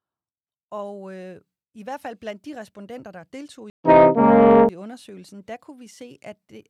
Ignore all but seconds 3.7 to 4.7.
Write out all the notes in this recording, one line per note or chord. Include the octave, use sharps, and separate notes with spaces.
C3 E3 D#4
C#3 G#3 A#3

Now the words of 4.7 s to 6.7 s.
i undersøgelsen, der kunne vi se, at, det,